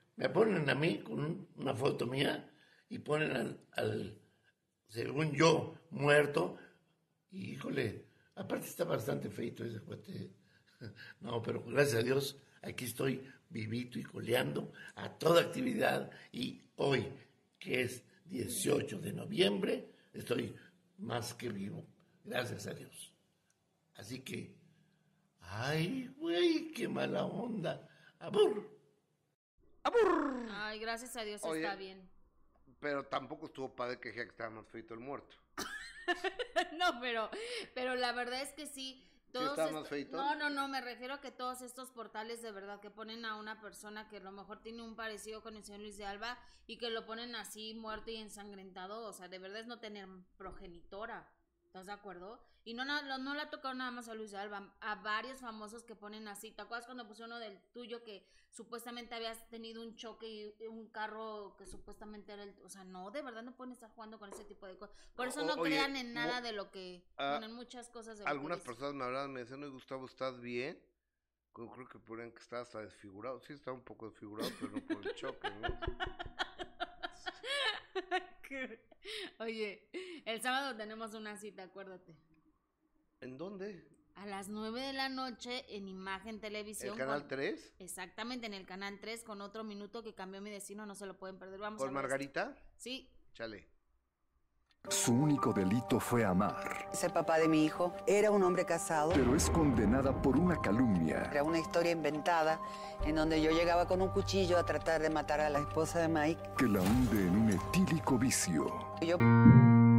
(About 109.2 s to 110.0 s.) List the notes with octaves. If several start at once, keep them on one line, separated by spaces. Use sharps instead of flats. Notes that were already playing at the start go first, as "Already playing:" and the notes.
Already playing: A#2 A#3
C3 E3 A3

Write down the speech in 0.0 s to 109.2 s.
me ponen a mí con un- una foto mía y ponen al, al, según yo, muerto. Y híjole, aparte está bastante feito ese cuate. No, pero gracias a Dios, aquí estoy vivito y coleando a toda actividad. Y hoy, que es 18 de noviembre, estoy más que vivo. Gracias a Dios. Así que, ay, güey, qué mala onda. Abur. Ay, gracias a Dios Oye. está bien. Pero tampoco estuvo padre que dijera que estaba más feito el muerto. no, pero, pero la verdad es que sí. Todos está esto- más feito? No, no, no, me refiero a que todos estos portales de verdad que ponen a una persona que a lo mejor tiene un parecido con el señor Luis de Alba y que lo ponen así muerto y ensangrentado, o sea, de verdad es no tener progenitora. ¿Estás de acuerdo? Y no, no, no le ha tocado nada más a Luis Alba, a varios famosos que ponen así. ¿Te acuerdas cuando puse uno del tuyo que supuestamente habías tenido un choque y un carro que supuestamente era el... O sea, no, de verdad no pueden estar jugando con ese tipo de cosas. Por eso O- no oye, crean en nada de lo que... ah, bueno, en muchas cosas de Algunas personas me hablaban, me decían, Gustavo, ¿estás bien? Yo creo que ponían que estaba hasta desfigurado. Sí, estaba un poco desfigurado, pero no por el choque, ¿no? Oye, el sábado tenemos una cita, acuérdate. ¿En dónde? A las 9 de la noche en Imagen Televisión. ¿El Canal con- 3? Exactamente, en el Canal 3 con otro minuto que cambió mi destino, no se lo pueden perder. Vamos a ¿Con esto. Margarita? Sí. Chale. Su único delito fue amar, Es el papá de mi hijo. Era un hombre casado. pero es condenada por una calumnia. Era una historia inventada en donde yo llegaba con un cuchillo a tratar de matar a la esposa de Mike. que la hunde en un etílico vicio. Yo